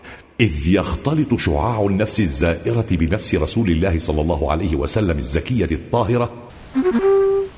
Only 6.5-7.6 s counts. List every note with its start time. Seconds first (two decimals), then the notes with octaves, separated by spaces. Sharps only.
6.75 C4
6.83 F#4
6.92 A#3
7.01 G4